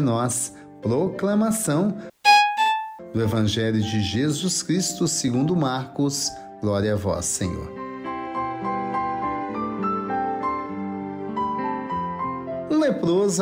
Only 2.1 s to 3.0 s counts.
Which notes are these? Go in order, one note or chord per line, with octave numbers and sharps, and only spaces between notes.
G#5
A5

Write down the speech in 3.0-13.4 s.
do Evangelho de Jesus Cristo segundo Marcos. Glória a vós, Senhor. Leproso